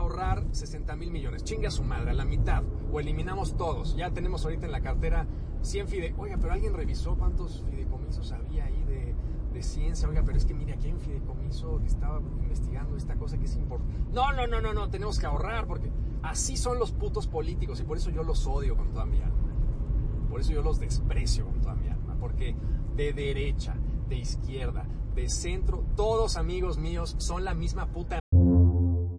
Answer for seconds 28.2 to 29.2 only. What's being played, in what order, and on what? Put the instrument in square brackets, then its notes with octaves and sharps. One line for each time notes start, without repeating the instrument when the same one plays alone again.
[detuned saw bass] F2